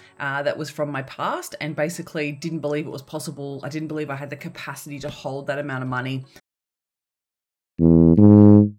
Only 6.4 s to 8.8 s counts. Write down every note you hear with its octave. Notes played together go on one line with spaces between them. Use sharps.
E2
G#2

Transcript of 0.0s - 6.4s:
uh, that was from my past and basically didn't believe it was possible. I didn't believe I had the capacity to hold that amount of money